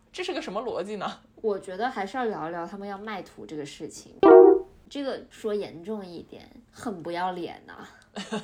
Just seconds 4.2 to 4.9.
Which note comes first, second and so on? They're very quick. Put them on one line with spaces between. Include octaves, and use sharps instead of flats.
G4 E4 A#4 F#4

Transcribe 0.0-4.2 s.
这是个什么逻辑呢？我觉得还是要聊一聊他们要卖图这个事情。